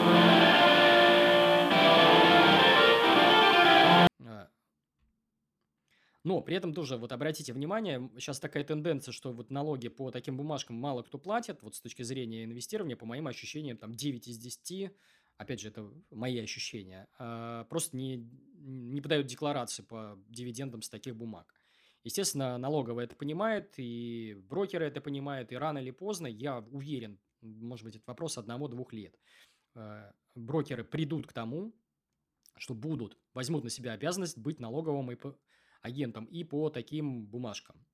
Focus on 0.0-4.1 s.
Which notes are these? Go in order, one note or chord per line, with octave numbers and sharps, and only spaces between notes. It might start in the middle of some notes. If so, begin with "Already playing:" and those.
Already playing: A2 F3
D4 F4
E4 G4
D4 F4
D4 F4
D4 F4
G2 E3 E4 G4
F4 A4
F4 A4
G4 A#4
A4 C5
A#4 D5
E4 G4
D4 F4
A4
G4
F4
E4 G4
D3 F3